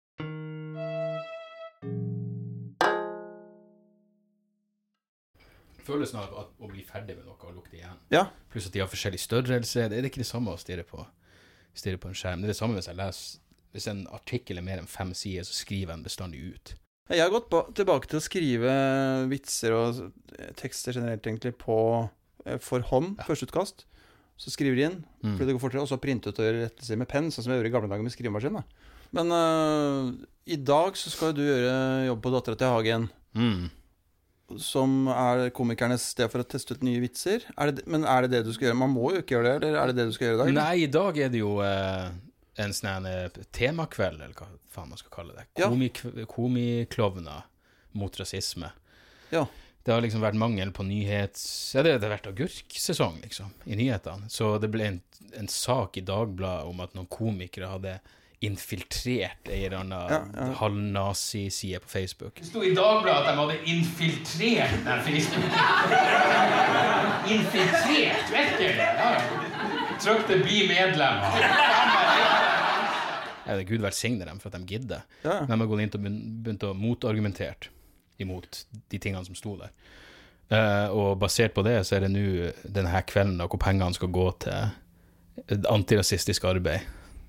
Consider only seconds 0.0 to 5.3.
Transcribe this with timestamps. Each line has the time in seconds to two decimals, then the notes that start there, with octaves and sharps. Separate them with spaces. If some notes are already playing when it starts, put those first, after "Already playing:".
0.20 D#3
0.77 E5
1.82 A#2 E3 F#3 C#4 G#4
2.81 F3 G#3